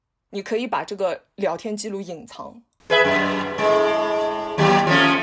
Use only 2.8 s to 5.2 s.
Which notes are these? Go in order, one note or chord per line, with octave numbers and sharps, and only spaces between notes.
G#4 B4 E5
F#2
A2 G#3
D#2 F#3 G4
F3 A3 C#4